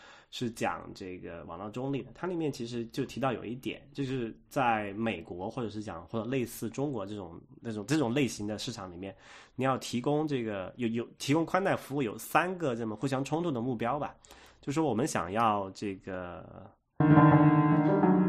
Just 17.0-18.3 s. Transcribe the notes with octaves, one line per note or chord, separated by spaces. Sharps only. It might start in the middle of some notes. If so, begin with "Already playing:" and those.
Already playing: D3 D#3
D#3
D3
D3
D#3
G3
F#3